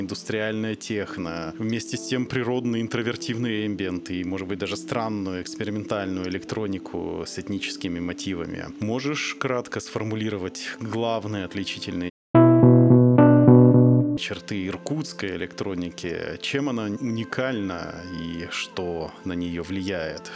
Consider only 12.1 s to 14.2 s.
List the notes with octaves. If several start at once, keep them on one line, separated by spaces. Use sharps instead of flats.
B2 E4
B2
B2
B2 D4
B2
B2